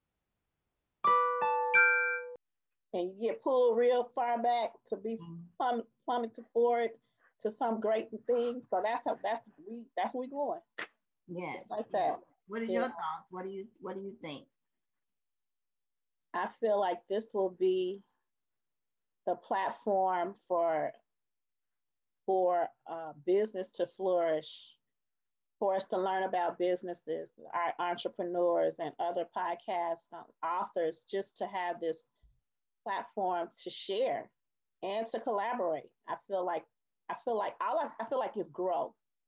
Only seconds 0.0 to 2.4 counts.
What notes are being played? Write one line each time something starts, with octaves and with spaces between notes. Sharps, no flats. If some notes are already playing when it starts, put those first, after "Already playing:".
B4 D6
A5
F6 G6 D7